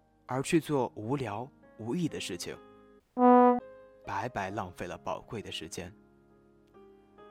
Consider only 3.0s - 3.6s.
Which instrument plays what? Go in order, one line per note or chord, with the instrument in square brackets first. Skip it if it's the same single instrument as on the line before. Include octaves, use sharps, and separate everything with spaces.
[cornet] B3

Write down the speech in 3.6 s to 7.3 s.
白白浪费了宝贵的时间。